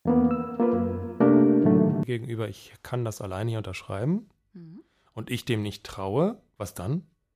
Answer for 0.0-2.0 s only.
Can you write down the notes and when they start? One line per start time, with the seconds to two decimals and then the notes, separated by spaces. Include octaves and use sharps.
0.05 E2 A#3 B3
0.31 E6
0.60 A#3 F4 B4
0.73 F#2
1.20 C3 A3 A#3 D4 G4 A#4
1.64 A2 D3 D#3 F#3 A3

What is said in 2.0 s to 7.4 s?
gegenüber, ich kann das alleine hier unterschreiben und ich dem nicht traue, was dann?